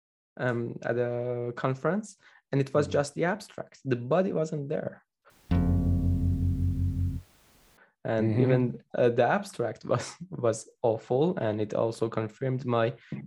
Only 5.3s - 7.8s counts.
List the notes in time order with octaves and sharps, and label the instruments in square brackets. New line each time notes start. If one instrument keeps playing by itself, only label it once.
[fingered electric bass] F#1 F2